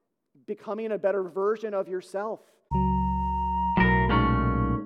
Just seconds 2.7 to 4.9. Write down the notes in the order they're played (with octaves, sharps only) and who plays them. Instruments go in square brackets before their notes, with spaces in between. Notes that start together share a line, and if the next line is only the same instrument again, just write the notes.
[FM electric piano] C#2 F#3 [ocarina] A#5
[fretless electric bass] B1 F#3 [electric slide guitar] A2 A#4
[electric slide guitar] A#2 A3 C#4 [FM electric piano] G#3 D#4